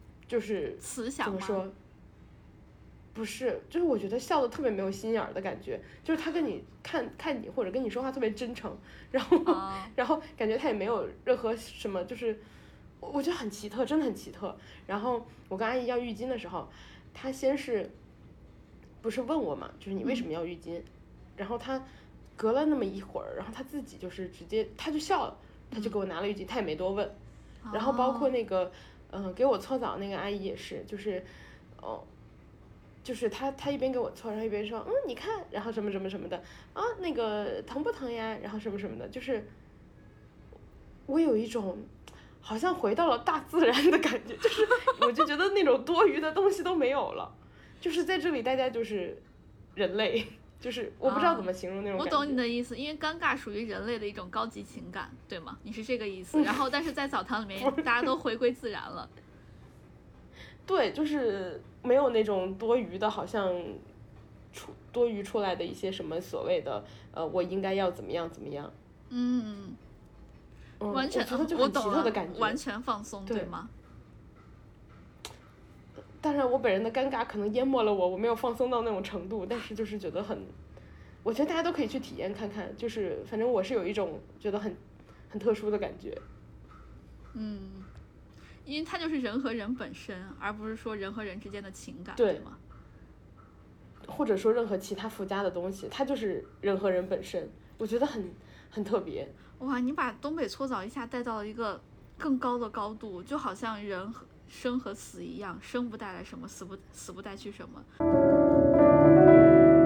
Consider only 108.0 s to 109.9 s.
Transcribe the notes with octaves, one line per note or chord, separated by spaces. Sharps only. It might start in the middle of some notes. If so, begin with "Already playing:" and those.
Already playing: E1 D4 E4
D2 D3 C#4
D4
E1 C#4
E4
D4
D2 D3
E4
F#4
E1 E4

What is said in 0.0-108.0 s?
就是慈祥？怎么说？不是，就是我觉得笑的特别没有心眼儿的感觉，就是他跟你看看你或者跟你说话特别真诚，然后、哦 然后感觉他也没有任何什么，就是我我觉得很奇特，真的很奇特。然后我跟阿姨要浴巾的时候，他先是不是问我嘛，就是你为什么要浴巾？然后他隔了那么一会儿，然后他自己就是直接他就笑了，他就给我拿了浴巾，他也没多问。然后包括那个，嗯、给我搓澡那个阿姨也是，就是，哦，就是她她一边给我搓，然后一边说，嗯，你看，然后什么什么什么的，啊，那个疼不疼呀？然后什么什么的，就是我有一种好像回到了大自然的感觉，就是我就觉得那种多余的东西都没有了，就是在这里大家就是人类。就是我不知道怎么形容那种我。懂你的意思，因为尴尬属于人类的一种高级情感，对吗？你是这个意思。然后，但是在澡堂里面， 大家都回归自然了。对，就是没有那种多余的，好像出多余出来的一些什么所谓的呃，我应该要怎么样怎么样。嗯，嗯，完全我懂了特的感觉。完全放松，对对吗？当然，我本人的尴尬可能淹没了我，我没有放松到那种程度，但是就是觉得很，我觉得大家都可以去体验看看，就是反正我是有一种觉得很很特殊的感觉。嗯，因为它就是人和人本身，而不是说人和人之间的情感，对对吗？或者说任何其他附加的东西，它就是人和人本身，我觉得很很特别。哇，你把东北搓澡一下带到了一个更高的高度，就好像人和生和死一样，生不带来什么，死不死不带去什么，